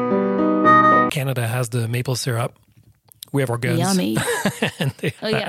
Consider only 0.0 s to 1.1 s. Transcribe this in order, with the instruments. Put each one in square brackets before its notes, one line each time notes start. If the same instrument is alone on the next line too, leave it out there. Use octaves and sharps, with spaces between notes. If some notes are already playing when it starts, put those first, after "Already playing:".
Already playing: [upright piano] B2 B3
G3
D#4
[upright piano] B2 [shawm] D#5
[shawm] D#5
[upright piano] B3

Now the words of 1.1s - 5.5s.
Canada has the maple syrup. We have our guns. Yummy. they, Oh, yeah.